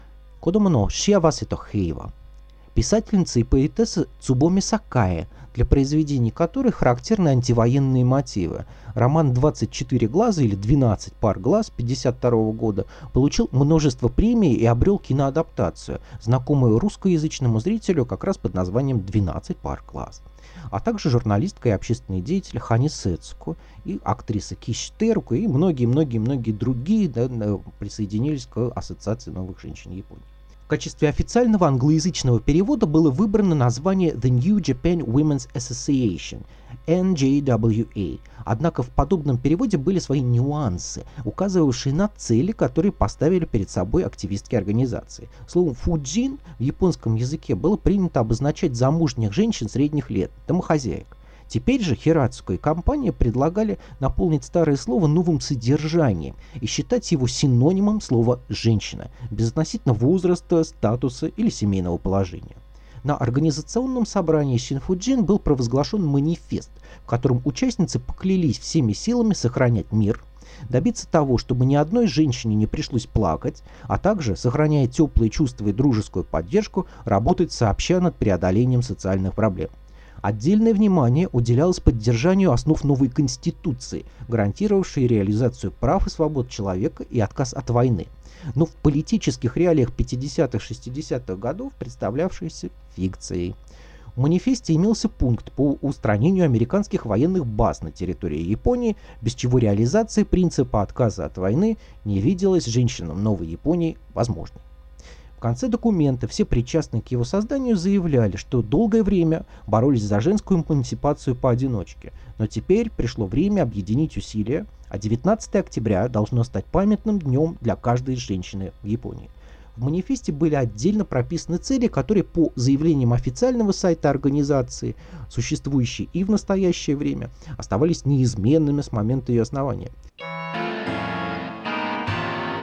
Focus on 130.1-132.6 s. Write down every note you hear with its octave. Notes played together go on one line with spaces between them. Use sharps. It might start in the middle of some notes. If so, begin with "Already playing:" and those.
E3 C#5
C2 A3 F4
F2 A2 C#4 F5 G#6
C#3 G#3 A#3 B3 D#4 A#4
A1 C3 D#3 C#4 F4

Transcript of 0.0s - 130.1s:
–子供の幸せと平和. Писательница и поэтесса Цубоми Сакае, для произведений которой характерны антивоенные мотивы. Роман «24 глаза» или «12 пар глаз» 1952 года получил множество премий и обрел киноадаптацию, знакомую русскоязычному зрителю как раз под названием «12 пар глаз» а также журналистка и общественный деятель Хани Сецуко и актриса Киш Терука и многие-многие-многие другие да, присоединились к Ассоциации новых женщин Японии. В качестве официального англоязычного перевода было выбрано название The New Japan Women's Association NJWA. Однако в подобном переводе были свои нюансы, указывавшие на цели, которые поставили перед собой активистки организации. Словом «фуджин» в японском языке было принято обозначать замужних женщин средних лет, домохозяек. Теперь же Хирацука и компания предлагали наполнить старое слово новым содержанием и считать его синонимом слова «женщина», безотносительно возраста, статуса или семейного положения. На организационном собрании Синфуджин был провозглашен манифест, в котором участницы поклялись всеми силами сохранять мир, добиться того, чтобы ни одной женщине не пришлось плакать, а также, сохраняя теплые чувства и дружескую поддержку, работать сообща над преодолением социальных проблем. Отдельное внимание уделялось поддержанию основ новой конституции, гарантировавшей реализацию прав и свобод человека и отказ от войны, но в политических реалиях 50-60-х годов представлявшейся фикцией. В манифесте имелся пункт по устранению американских военных баз на территории Японии, без чего реализация принципа отказа от войны не виделась женщинам Новой Японии возможной. В конце документа все причастные к его созданию заявляли, что долгое время боролись за женскую эмансипацию поодиночке, но теперь пришло время объединить усилия, а 19 октября должно стать памятным днем для каждой женщины в Японии. В манифесте были отдельно прописаны цели, которые по заявлениям официального сайта организации, существующие и в настоящее время, оставались неизменными с момента ее основания.